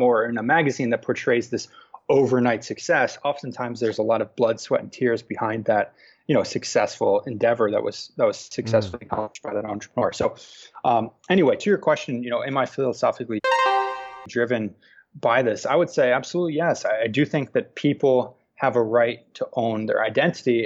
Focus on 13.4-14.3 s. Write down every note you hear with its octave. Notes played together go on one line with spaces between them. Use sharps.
C5
A#5
C5
G4